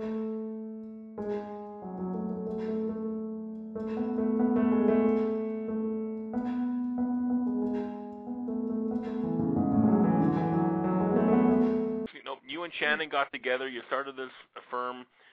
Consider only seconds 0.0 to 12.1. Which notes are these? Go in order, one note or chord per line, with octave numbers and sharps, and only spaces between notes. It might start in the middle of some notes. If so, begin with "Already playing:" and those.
Already playing: A3
G#3
F#3
F#3
A3
A3
A3
A3
A3
A3
B3
A3
B3
A3
G#3
A3
A3
B3
B3
B3
G#3
G#3
B3
A3
A3
B3
A3
E3
C#3
G#2
A2
G#3
F#3
E3
D3
E3
F#3
F#3
G#3
B3
A3
A3
B3
A3